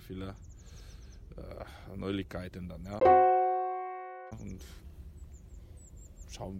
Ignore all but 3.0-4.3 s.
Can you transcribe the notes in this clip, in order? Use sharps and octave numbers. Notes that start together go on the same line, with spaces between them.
F#4 C5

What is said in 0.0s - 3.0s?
viele äh, Neuigkeiten dann, ja.